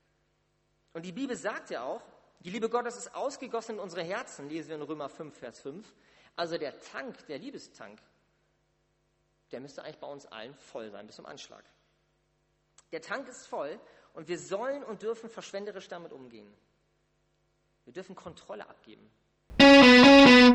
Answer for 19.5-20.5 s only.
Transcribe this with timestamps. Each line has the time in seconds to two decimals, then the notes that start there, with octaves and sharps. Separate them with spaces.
19.60 C#4
19.82 B3
20.04 C#4
20.26 B3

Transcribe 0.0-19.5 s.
Und die Bibel sagt ja auch, die Liebe Gottes ist ausgegossen in unsere Herzen, lesen wir in Römer 5, Vers 5. Also der Tank, der Liebestank, der müsste eigentlich bei uns allen voll sein, bis zum Anschlag. Der Tank ist voll und wir sollen und dürfen verschwenderisch damit umgehen. Wir dürfen Kontrolle abgeben,